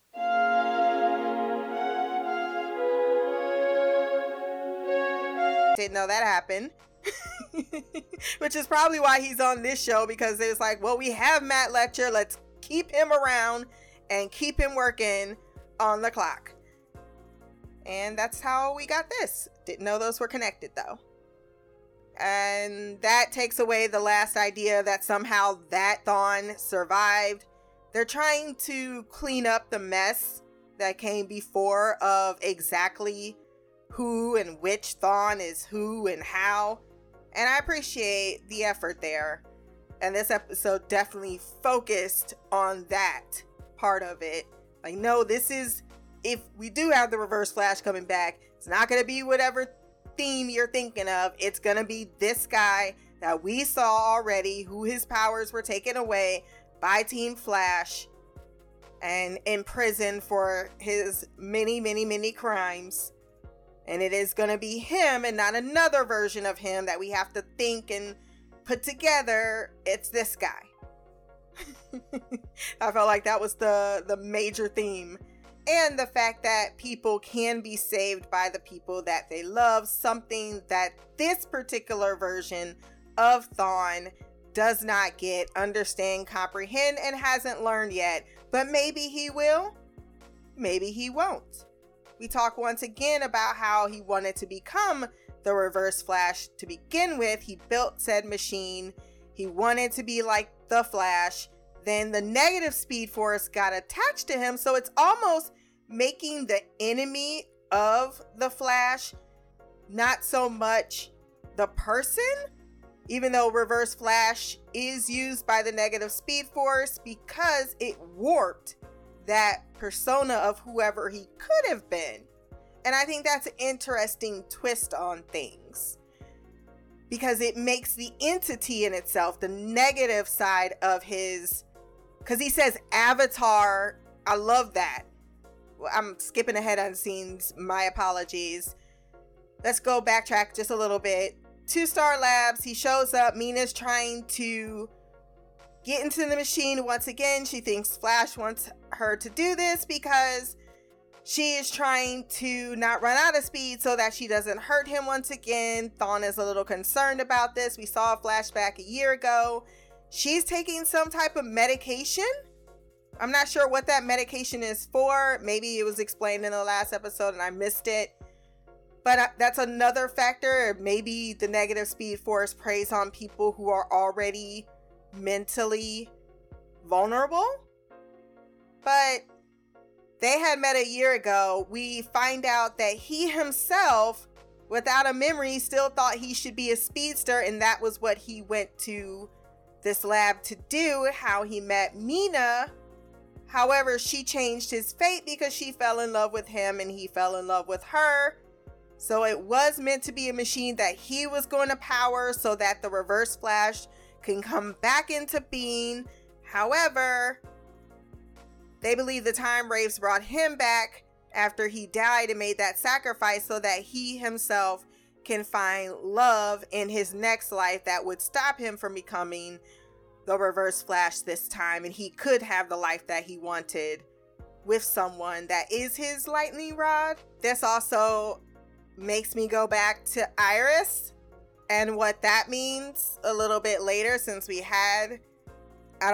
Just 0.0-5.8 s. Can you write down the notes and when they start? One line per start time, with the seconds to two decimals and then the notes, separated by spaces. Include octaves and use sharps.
0.15 A#3 C#4 F4 G#4 F5
1.72 F#5
2.24 C#4 F4 G#4 F5
2.77 B4
3.29 C#5
4.34 C#4 F#4
4.86 C#5
5.39 F5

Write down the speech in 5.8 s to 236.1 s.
Didn't know that happened. Which is probably why he's on this show because it's like, well, we have Matt Letscher. Let's keep him around and keep him working on the clock. And that's how we got this. Didn't know those were connected though. And that takes away the last idea that somehow that Thawne survived. They're trying to clean up the mess that came before of exactly who and which Thawne is who and how. And I appreciate the effort there. And this episode definitely focused on that part of it. Like, no, this is if we do have the reverse flash coming back, it's not going to be whatever theme you're thinking of. It's going to be this guy that we saw already, who his powers were taken away by Team Flash and in prison for his many, many, many crimes. And it is going to be him and not another version of him that we have to think and put together. It's this guy. I felt like that was the the major theme and the fact that people can be saved by the people that they love, something that this particular version of Thawne does not get, understand, comprehend, and hasn't learned yet. But maybe he will, maybe he won't. We talk once again about how he wanted to become the Reverse Flash to begin with. He built said machine, he wanted to be like the Flash then the negative speed force got attached to him. So it's almost making the enemy of the Flash not so much the person, even though Reverse Flash is used by the negative speed force because it warped that persona of whoever he could have been. And I think that's an interesting twist on things because it makes the entity in itself, the negative side of his because he says Avatar. I love that. I'm skipping ahead on scenes. My apologies. Let's go backtrack just a little bit. To Star Labs. He shows up. Meena's trying to get into the machine once again. She thinks Flash wants her to do this because she is trying to not run out of speed so that she doesn't hurt him once again. Thawne is a little concerned about this. We saw a flashback a year ago she's taking some type of medication. I'm not sure what that medication is for. Maybe it was explained in the last episode and I missed it. But uh, that's another factor. Maybe the negative speed force preys on people who are already mentally vulnerable. But they had met a year ago. We find out that he himself, without a memory, still thought he should be a speedster, and that was what he went to this lab to do, how he met Meena. However, she changed his fate because she fell in love with him and he fell in love with her. So it was meant to be a machine that he was going to power so that the reverse flash can come back into being. However, they believe the time wraiths brought him back after he died and made that sacrifice so that he himself can find love in his next life that would stop him from becoming the reverse flash this time and he could have the life that he wanted with someone that is his lightning rod. This also makes me go back to Iris and what that means a little bit later since we had out